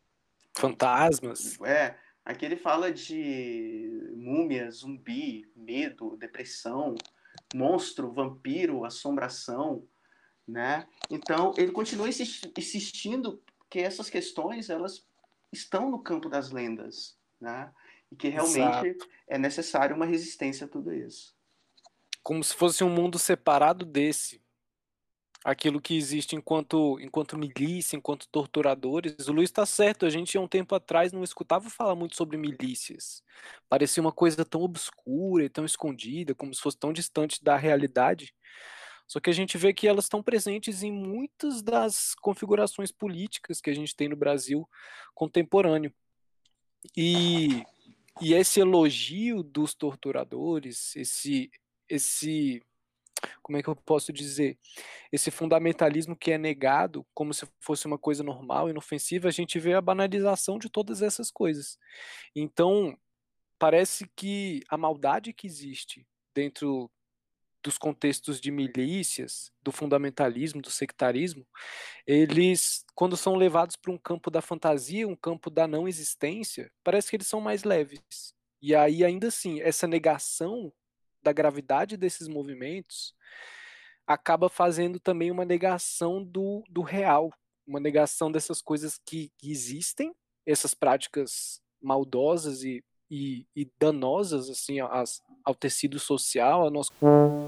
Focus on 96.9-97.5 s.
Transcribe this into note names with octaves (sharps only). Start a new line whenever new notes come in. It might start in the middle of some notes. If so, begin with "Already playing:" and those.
D3